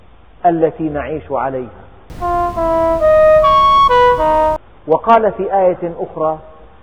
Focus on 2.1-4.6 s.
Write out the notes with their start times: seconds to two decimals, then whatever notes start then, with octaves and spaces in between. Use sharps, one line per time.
2.22 F4
2.57 E4
3.01 D#5
3.44 C#6
3.90 B4
4.20 D#4